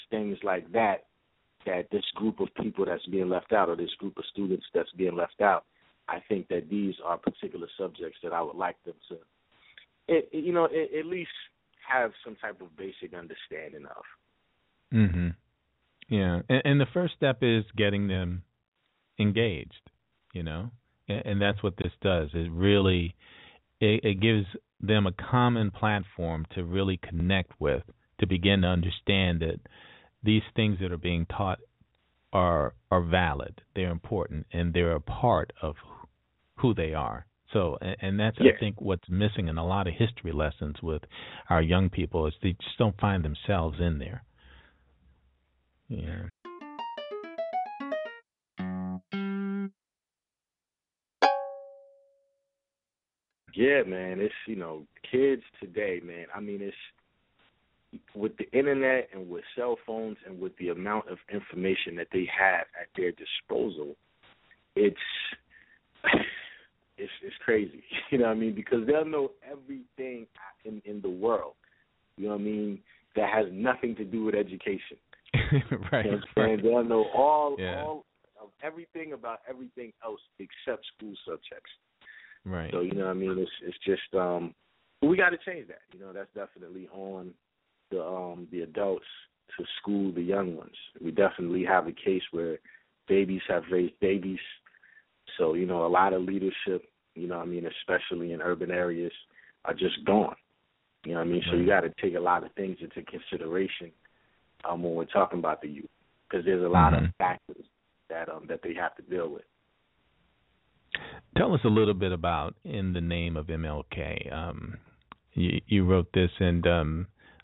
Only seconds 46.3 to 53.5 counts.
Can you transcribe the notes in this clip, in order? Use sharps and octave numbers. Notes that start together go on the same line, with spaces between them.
F4
D4
A#5
D5
G#4
E4
E5
F#5
G#5
C#4
D#5
A#4
F#2
G3
C#5 G5 G#5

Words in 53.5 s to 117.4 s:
Yeah, man, it's you know, kids today, man. I mean, it's with the internet and with cell phones and with the amount of information that they have at their disposal. It's it's it's crazy. You know what I mean? Because they'll know everything in in the world. You know what I mean? That has nothing to do with education. right. You know what They'll know all Yeah. all of everything about everything else except school subjects. Right. So you know what I mean? It's it's just um we got to change that. You know, that's definitely on the um the adults to school the young ones. We definitely have a case where babies have raised babies. So, you know, a lot of leadership, you know what I mean, especially in urban areas, are just gone. You know what I mean? So you got to take a lot of things into consideration um when we're talking about the youth because there's a lot of Mhm. factors that um that they have to deal with. Tell us a little bit about in the name of MLK. Um, you, you wrote this, and um,